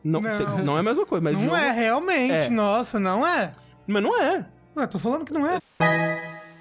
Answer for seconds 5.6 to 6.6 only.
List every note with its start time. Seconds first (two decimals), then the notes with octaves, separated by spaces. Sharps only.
5.80 E3 D#5 G#5 B6